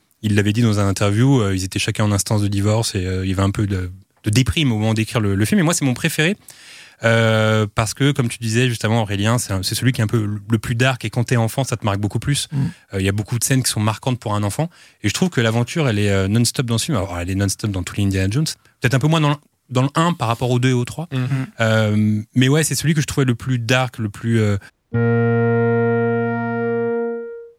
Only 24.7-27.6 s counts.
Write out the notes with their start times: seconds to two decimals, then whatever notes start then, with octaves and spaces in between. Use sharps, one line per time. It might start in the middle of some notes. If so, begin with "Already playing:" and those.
24.94 A#2 A#3 A#4